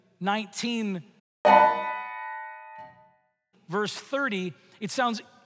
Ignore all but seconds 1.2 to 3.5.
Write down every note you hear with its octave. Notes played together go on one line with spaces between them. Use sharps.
D#5 F#5 A5 B5